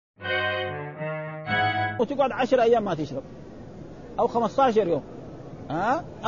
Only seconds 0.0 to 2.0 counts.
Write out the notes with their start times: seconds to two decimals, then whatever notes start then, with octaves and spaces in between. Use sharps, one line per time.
0.22 G2 F#4 C5 D#5 F#5 G6
0.67 D3
0.98 D#3
1.46 A1 G#2 E4 F#5 G#6 C#7